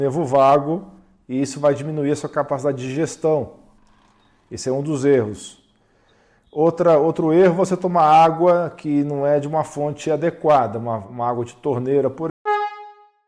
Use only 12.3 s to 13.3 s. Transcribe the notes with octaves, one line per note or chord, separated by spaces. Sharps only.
G#4